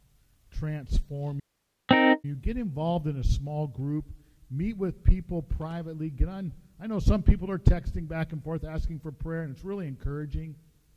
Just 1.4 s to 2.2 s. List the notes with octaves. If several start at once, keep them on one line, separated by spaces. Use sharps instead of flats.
C4 D#4 A#4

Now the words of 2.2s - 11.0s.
you. Get involved in a small group. Meet with people privately. Get on. I know some people are texting back and forth asking for prayer, and it's really encouraging